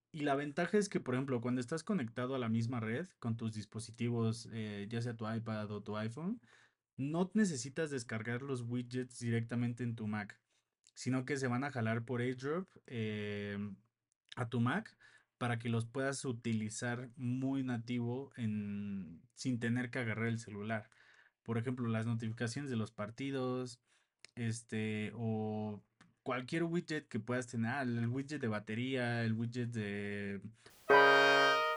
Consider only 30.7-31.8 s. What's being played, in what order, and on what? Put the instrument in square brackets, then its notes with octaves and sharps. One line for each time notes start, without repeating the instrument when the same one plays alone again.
[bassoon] C#3 [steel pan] G#4 D5 B5 [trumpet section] A#4 D#5 [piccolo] G6